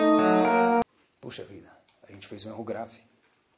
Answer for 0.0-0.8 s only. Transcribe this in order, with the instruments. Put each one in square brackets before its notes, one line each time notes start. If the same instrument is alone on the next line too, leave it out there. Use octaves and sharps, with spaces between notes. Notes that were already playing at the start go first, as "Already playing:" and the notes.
Already playing: [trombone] A3 [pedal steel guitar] D#4
[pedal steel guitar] F#3
[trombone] A#3 [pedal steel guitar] A#4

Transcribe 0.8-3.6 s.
Puxa vida, a gente fez um erro grave.